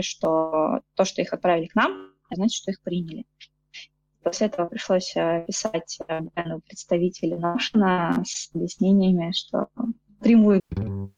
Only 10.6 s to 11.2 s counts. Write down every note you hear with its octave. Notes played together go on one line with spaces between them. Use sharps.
E2
G2
A2
G2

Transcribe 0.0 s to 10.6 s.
что то, что их отправили к нам, значит, что их приняли. После этого пришлось э, писать э, представителю нашего с объяснениями, что прямую